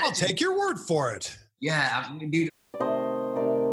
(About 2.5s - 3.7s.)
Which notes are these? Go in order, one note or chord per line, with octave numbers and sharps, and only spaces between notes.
D5
C3 D#3 A3 C5 D#5
C3 D#3 A3 A#4 D5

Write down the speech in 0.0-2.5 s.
I'll take your word for it. Yeah, I mean, dude.